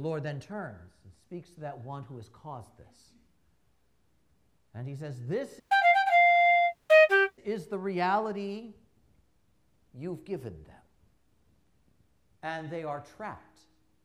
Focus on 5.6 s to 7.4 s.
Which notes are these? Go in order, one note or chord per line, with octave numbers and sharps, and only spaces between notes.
G5
F5
G5
G5
F5
D#5
G4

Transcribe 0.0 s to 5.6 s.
Lord then turns and speaks to that one who has caused this. And he says, This